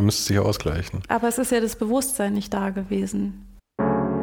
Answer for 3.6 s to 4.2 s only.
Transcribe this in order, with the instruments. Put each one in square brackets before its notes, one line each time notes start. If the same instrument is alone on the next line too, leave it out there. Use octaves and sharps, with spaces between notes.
[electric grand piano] D2 C#3 F#3 A3 C#4